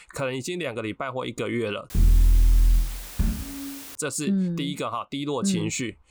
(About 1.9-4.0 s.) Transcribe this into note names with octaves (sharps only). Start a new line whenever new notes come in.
E1
C#4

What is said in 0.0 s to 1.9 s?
可能已经两个礼拜或一个月了。